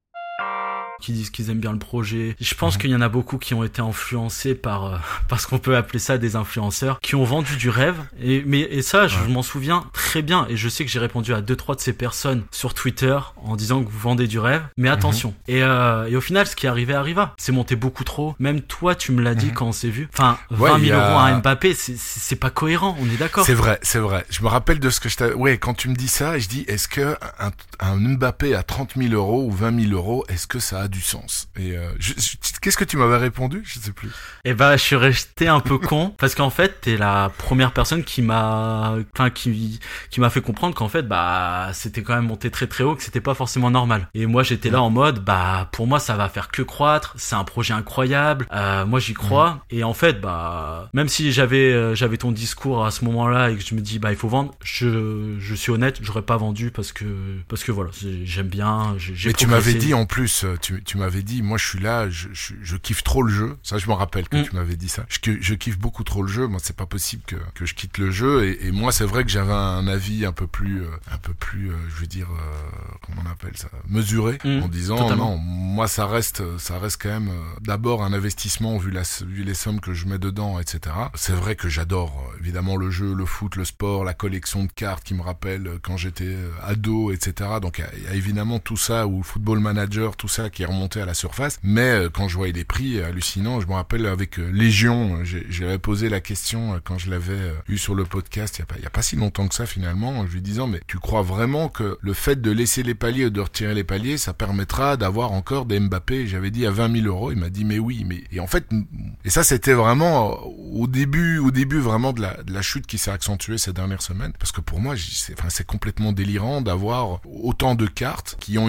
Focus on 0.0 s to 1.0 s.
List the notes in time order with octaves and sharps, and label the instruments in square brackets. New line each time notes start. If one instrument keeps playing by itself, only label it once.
[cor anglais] F5
[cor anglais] G3 [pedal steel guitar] A#4 C5 F5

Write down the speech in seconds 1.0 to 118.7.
qui disent qu'ils aiment bien le projet. Je pense mhm. qu'il y en a beaucoup qui ont été influencés par euh, parce qu'on peut appeler ça des influenceurs qui ont vendu du rêve. Et mais et ça, je m'en souviens très bien et je sais que j'ai répondu à deux trois de ces personnes sur Twitter en disant que vous vendez du rêve. Mais mhm. attention. Et et au final, ce qui est arrivé arriva. C'est monté beaucoup trop. Même toi, tu me l'as dit mhm. quand on s'est vu. Enfin, 20 000 euros un Mbappé, c'est pas cohérent, on est d'accord. C'est vrai, c'est vrai. Je me rappelle de ce que je t'avais... Ouais, quand tu me dis ça, je dis, est-ce que un, un, Mbappé à 30 000 euros ou 20 000 euros, est-ce que ça a du sens? Et euh, qu'est-ce que tu m'avais répondu? Je sais plus. Eh ben, je suis resté un peu con parce qu'en fait, t'es la première personne qui m'a, enfin, qui qui m'a fait comprendre qu'en fait, bah, c'était quand même monté très très haut, que c'était pas forcément normal. Et moi, j'étais là en mode, bah, pour moi, ça va faire que croître. C'est un projet incroyable. Euh, moi, j'y crois. Et en fait, bah, même si j'avais euh, j'avais ton discours à ce moment-là et que je me dis bah il faut vendre, je je suis honnête, j'aurais pas vendu parce que parce que voilà, j'aime bien. Mais tu m'avais dit en plus, euh, tu, tu m'avais dit, moi je suis là, je, je, kiffe trop le jeu. Ça je me rappelle que mm. tu m'avais dit ça. Je, je kiffe beaucoup trop le jeu. Moi c'est pas possible que, que je quitte le jeu. Et, et moi c'est vrai que j'avais un avis un peu plus euh, un peu plus, je veux dire, comment on appelle ça, mesuré, mm. en disant non, moi ça reste ça reste quand même d'abord un investissement vu la vu les sommes que je mets dedans, etc c'est vrai que j'adore euh, évidemment le jeu, le foot, le sport, la collection de cartes qui me rappelle euh, quand j'étais euh, ado, etc. Donc il y, a évidemment tout ça, ou Football Manager, tout ça qui est remonté à la surface. Mais quand je voyais les prix hallucinants, je me rappelle avec Légion, j'avais posé la question quand je l'avais eu sur le podcast il y, a pas, a pas si longtemps que ça finalement, je lui disant mais tu crois vraiment que le fait de laisser les paliers ou de retirer les paliers, ça permettra d'avoir encore des Mbappé? J'avais dit à 20 000 euros, il m'a dit mais oui, mais et en fait et ça c'était vraiment au début, au début vraiment de la, de la chute qui s'est accentuée ces dernières semaines, parce que pour moi, c'est enfin, complètement délirant d'avoir autant de cartes qui ont